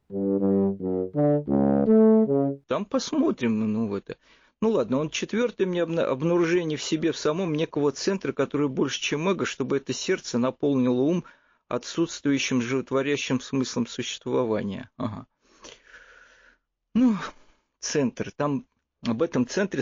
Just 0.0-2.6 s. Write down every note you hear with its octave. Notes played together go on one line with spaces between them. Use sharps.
G2
G2
F#2
D3
C#2
A3
C#3